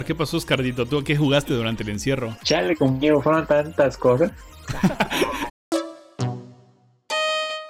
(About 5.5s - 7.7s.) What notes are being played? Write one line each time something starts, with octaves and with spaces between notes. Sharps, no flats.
E4 C#5 D5
G2 B2
D#5 A5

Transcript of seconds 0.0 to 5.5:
¿Qué pasó, Oscardito? ¿Tú a qué jugaste durante el encierro? Chale, conmigo fueron tantas cosas.